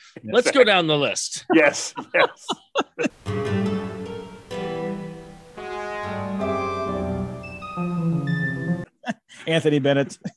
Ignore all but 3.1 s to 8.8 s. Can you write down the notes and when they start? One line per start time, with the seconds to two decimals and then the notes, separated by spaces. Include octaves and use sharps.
3.26 G2 A#2 C#3
3.45 A2 G3 A3
3.66 F#2 A4
4.06 A#4
4.51 E3 G3 B3
5.57 G#3 F#4
6.03 G#2 G3 A3
6.40 F#2 C4 G4 G#4 C5 E5 D6
6.88 B1 F2 G3 D5
7.43 E7
7.62 D#6
7.77 F3
7.97 E3
8.12 C#3
8.27 A6
8.43 C3
8.56 E3
8.67 F3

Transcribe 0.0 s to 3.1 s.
Let's go down the list. Yes, yes.